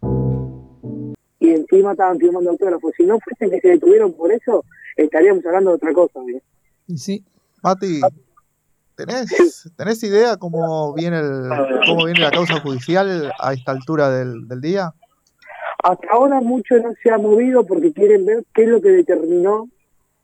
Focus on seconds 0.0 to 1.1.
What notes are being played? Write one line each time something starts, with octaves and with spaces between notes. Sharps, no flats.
C2 B2 B3 E4 G4
B2 A3 D4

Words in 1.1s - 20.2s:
y encima estaban firmando autógrafos. Si no fuese que se detuvieron por eso, estaríamos hablando de otra cosa. ¿eh? Y sí, Mati, ¿tenés, ¿tenés idea cómo viene, el, cómo viene la causa judicial a esta altura del, del día? Hasta ahora mucho no se ha movido porque quieren ver qué es lo que determinó,